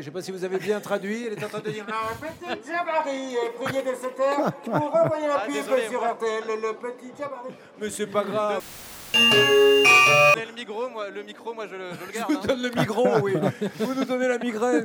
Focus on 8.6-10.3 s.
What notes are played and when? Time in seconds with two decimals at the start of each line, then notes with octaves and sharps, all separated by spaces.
9.14 A#3 A5 F7
9.31 C#4 G#4
9.85 F#4 A#4 D6 D7 D#7
10.06 D3